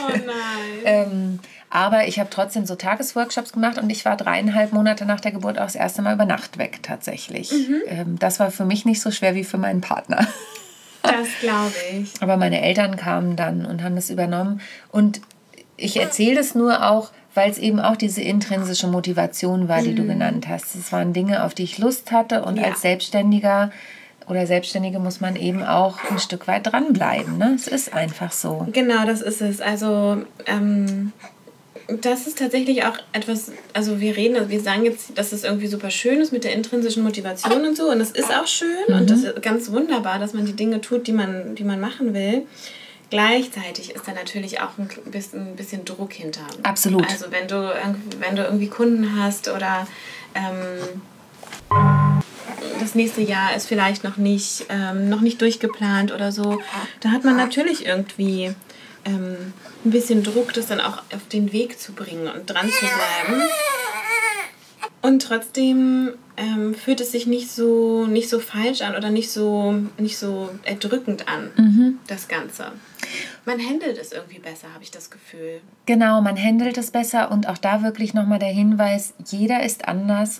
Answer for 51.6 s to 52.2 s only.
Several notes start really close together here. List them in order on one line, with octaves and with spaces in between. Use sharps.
G#2 D3 G3